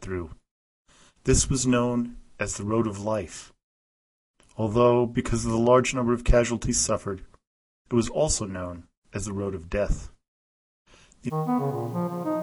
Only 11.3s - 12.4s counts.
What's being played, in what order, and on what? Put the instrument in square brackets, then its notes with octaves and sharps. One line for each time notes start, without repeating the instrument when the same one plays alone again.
[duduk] D#3
B3
C#3
A#2
F3
F3
D#4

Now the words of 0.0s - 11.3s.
through. This was known as the Road of Life. Although, because of the large number of casualties suffered, it was also known as the Road of Death. The